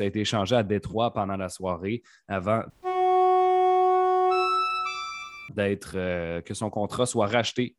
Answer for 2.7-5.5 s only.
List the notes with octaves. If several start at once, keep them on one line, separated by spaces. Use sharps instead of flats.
F#4
E6
D6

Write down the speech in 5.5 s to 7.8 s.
d'être que son contrat soit racheté.